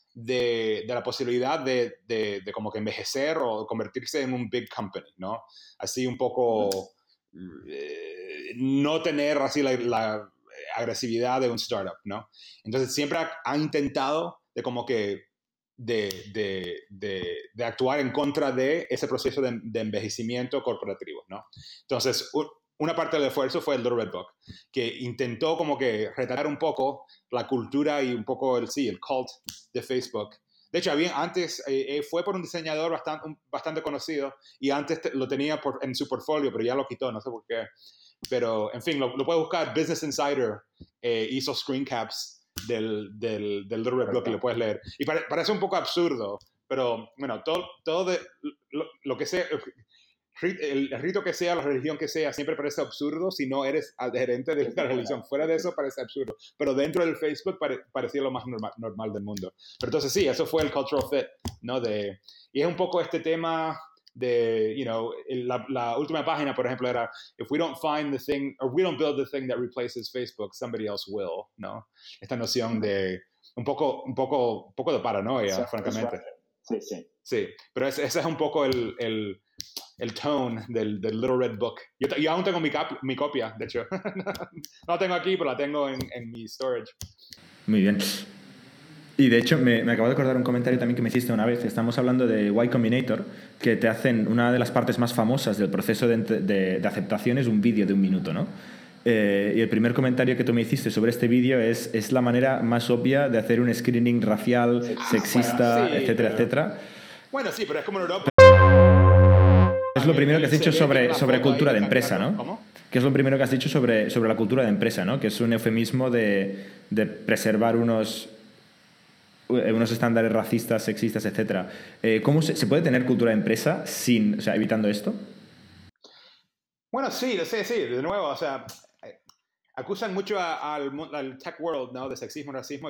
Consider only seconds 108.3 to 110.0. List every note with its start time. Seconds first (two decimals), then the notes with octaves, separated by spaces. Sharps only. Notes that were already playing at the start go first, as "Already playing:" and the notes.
108.38 F#2 C5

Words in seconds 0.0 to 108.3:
de, de, la posibilidad de, de, de, como que envejecer o convertirse en un big company, ¿no? Así un poco eh, no tener así la, agresividad de un startup, ¿no? Entonces siempre ha, intentado de como que de, de, actuar en contra de ese proceso de, envejecimiento corporativo, ¿no? Entonces, una parte del esfuerzo fue el The Red Book, que intentó como que retratar un poco la cultura y un poco el, sí, el cult de Facebook de hecho, había, antes eh, eh, fue por un diseñador bastante, bastante conocido y antes lo tenía por, en su portfolio, pero ya lo quitó, no sé por qué. Pero, en fin, lo, lo puede buscar. Business Insider eh, hizo screen caps del, del, del Little Red Book y lo puedes leer. Y parece un poco absurdo, pero bueno, todo, todo de, lo, lo que sea, el rito que sea, la religión que sea, siempre parece absurdo si no eres adherente de la religión. Fuera de eso parece absurdo. Pero dentro del Facebook parecía lo más normal, normal, del mundo. Pero entonces sí, eso fue el cultural fit, ¿no? De, y es un poco este tema de, you know, la, la, última página, por ejemplo, era, if we don't find the thing, or we don't build the thing that replaces Facebook, somebody else will, ¿no? Esta noción de un poco, un poco, un poco de paranoia, francamente. Sí, sí. Sí, pero ese, ese es un poco el, el el tone del, del, Little Red Book. Yo, yo aún tengo mi, cap, mi, copia, de hecho. no la tengo aquí, pero la tengo en, en, mi storage. Muy bien. Y de hecho, me, me, acabo de acordar un comentario también que me hiciste una vez. Estamos hablando de Y Combinator, que te hacen una de las partes más famosas del proceso de, de, de aceptación es un vídeo de un minuto, ¿no? Eh, y el primer comentario que tú me hiciste sobre este vídeo es, es la manera más obvia de hacer un screening racial, sexista, sí, etcétera, pero... etcétera bueno, sí, pero es como en Europa.